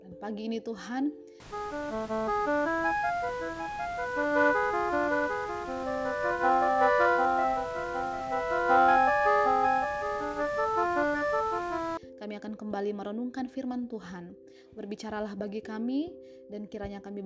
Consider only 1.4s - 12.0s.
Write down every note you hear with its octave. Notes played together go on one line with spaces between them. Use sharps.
G#4
D4
A3
A3
G#4
D4
E4
G#5
F5
B4
E4
G#5
F5
B4
D4
B4
G#4
F4
D4
B4
G#4
F4
C4
D5
B4
F4
C4
D5
B4
F4
C4
E5
B4
F4
C4
E5
B4
F4
C4
G#5
D5
G#4
C4
G#5
D5
G#4
D4
D5
A4
F4
D4
D5
A4
F4
E4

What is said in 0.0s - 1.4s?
Dan pagi ini Tuhan,